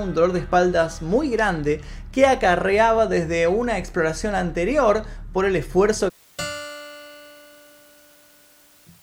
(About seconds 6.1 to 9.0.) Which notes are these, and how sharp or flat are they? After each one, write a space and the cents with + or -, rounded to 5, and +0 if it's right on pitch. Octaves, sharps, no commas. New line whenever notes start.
D4 +0 F5 +0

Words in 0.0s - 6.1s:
un dolor de espaldas muy grande que acarreaba desde una exploración anterior por el esfuerzo